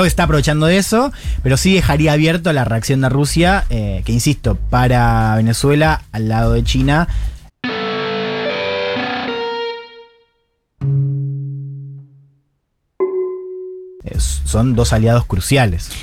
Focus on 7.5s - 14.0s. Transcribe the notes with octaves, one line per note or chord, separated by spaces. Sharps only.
B3 A4
B4 D5
B3 C#4
A#4
C#3 D4
F#4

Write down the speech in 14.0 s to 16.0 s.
son dos aliados cruciales.